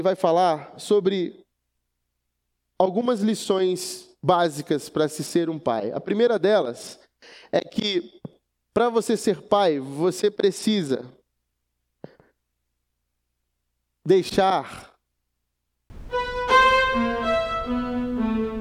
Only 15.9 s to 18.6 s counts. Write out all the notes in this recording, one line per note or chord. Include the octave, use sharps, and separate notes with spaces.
B4
C5
A#3
E5
B3
A3